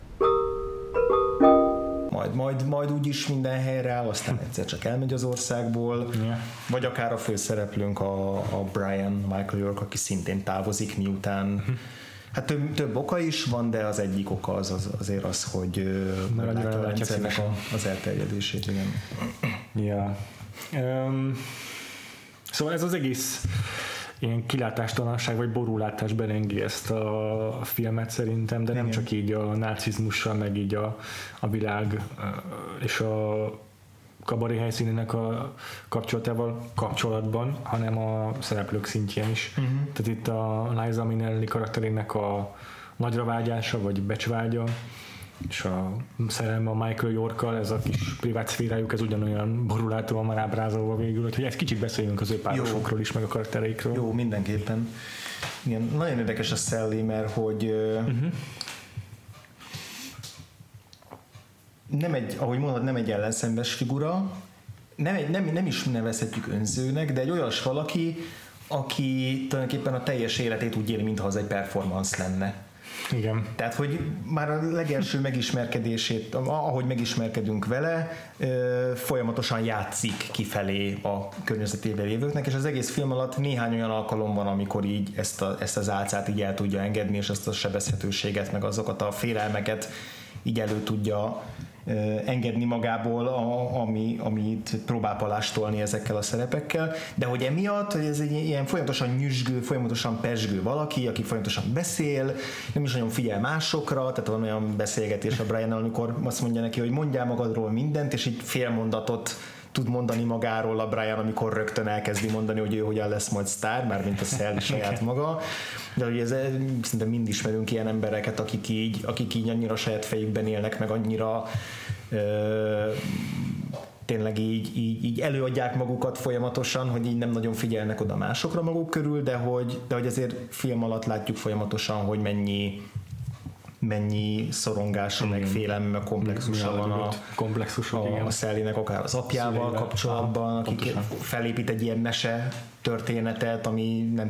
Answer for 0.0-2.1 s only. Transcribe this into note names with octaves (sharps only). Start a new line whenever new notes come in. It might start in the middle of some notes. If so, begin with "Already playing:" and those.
G4 A#4 A#5 D#6 E6
A#4 B4 B5
G4 A5 D#6
C#4 F4 A#4 D#5 G5 D#6